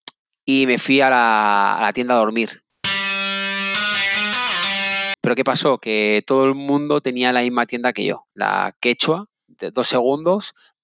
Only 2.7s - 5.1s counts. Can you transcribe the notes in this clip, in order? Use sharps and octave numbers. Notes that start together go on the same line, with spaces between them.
G3
G#3
G3
G#3
B3
F3
G3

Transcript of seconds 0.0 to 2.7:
y me fui a la, a la tienda a dormir.